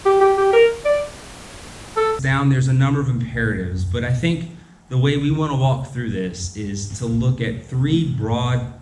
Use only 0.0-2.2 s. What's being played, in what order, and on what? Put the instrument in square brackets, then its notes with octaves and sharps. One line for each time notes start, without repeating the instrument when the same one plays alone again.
[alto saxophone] G4
G4
G4
A#4
D5
A4